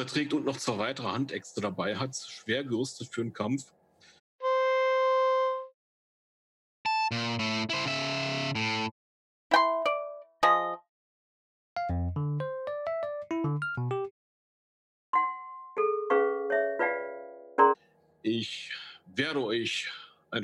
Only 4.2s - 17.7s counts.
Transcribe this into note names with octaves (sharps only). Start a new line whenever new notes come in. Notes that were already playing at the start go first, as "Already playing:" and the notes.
C5
A5
A#2
A2 A3
E4 C5
C#3 E5
A2
E4 G5 C6
D5
F3 G#4 D#5
F5
F2
D3
C5
D5
E5
D5
E4
D3
F6
B2
G4
F#5 C6
G#4 A4
C#4 G#4 B4 F5 C#6
C#5 E5
F4 B4 D5 F5 G5
C#4 G#4 A#4 D5 A#5 C6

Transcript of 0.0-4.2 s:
trägt und noch zwei weitere Handäxte dabei hat, schwer gerüstet für den Kampf.